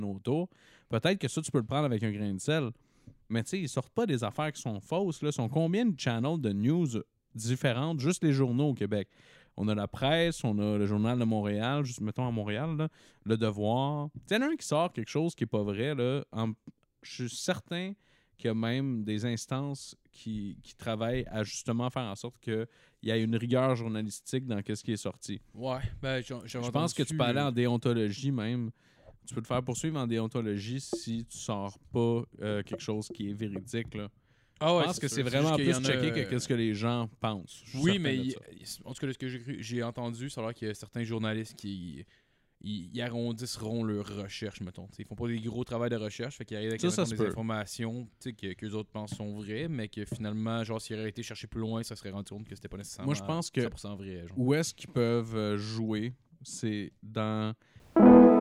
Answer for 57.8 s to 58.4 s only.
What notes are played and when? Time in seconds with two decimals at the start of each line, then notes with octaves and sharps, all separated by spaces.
57.96 E4
57.99 G#3
58.03 B3
58.06 B4
58.09 A4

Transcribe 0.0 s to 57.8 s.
autour, peut-être que ça, tu peux le prendre avec un grain de sel. Mais tu sais, ils sortent pas des affaires qui sont fausses. Là. Sont combien de channels de news différentes, juste les journaux au Québec? On a la presse, on a le journal de Montréal, juste mettons à Montréal, là, le devoir. Il y en a un qui sort quelque chose qui est pas vrai, là. en- Je suis certain qu'il y a même des instances qui, qui travaillent à justement faire en sorte qu'il y ait une rigueur journalistique dans ce qui est sorti. Ouais, ben, Je pense que tu peux aller euh, en déontologie même. Tu peux te faire poursuivre en déontologie si tu sors pas euh, quelque chose qui est véridique. Là. Ah ouais, je pense que c'est vraiment plus checké que ce que les gens pensent. Oui, mais en tout cas, de ce que j'ai entendu, ça a l'air qu'il y a certains journalistes qui ils, arrondisseront leur recherche, mettons. T'sais, ils font pas des gros travaux de recherche, fait qu'ils arrivent avec Ça, mettons, des peut. informations que, que les autres pensent sont vraies, mais que finalement, genre, s'ils auraient été chercher plus loin, ça serait rendu compte que c'était pas nécessairement Moi, je pense que- 100% vrai. Genre. Où est-ce qu'ils peuvent euh, jouer C'est dans